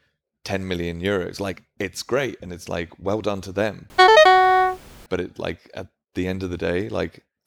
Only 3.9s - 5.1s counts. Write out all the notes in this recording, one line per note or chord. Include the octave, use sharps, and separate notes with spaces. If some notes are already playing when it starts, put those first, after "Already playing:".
F#4
A4
D#5
F#4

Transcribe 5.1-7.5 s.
But it like at the end of the day, like